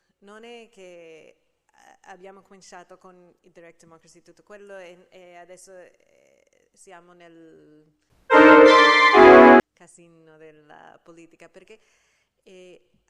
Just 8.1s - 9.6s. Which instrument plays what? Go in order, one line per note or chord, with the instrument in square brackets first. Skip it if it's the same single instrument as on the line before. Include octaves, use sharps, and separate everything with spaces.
[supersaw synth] D4 D#4 A4 A#4 C5
C6 D6 A6 B6 C7
B3 C#4 E4 F#4 G#4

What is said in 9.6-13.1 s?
casino della politica perché eh,